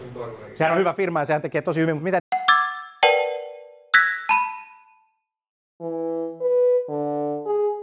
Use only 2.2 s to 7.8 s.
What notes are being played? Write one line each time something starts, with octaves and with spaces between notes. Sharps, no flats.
F#5
D6 E6 G#6 A6
A#4 B4 D5 F#5 G5 A5
E6 F#6 G#6 A#6 B6
A5 B5 D#7
E3
B4
D3
G#4